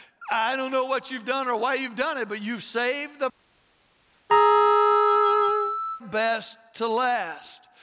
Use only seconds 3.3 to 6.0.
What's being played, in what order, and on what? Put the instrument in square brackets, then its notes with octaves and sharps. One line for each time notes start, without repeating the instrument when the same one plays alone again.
[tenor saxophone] G#4 [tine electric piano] A#5 [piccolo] E6